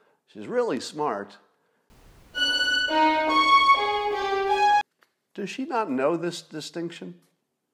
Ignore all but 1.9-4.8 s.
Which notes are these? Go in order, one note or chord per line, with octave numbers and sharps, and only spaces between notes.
F#6
D#4
C#6
G#4
G4
G#5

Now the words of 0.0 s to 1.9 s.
she's really smart.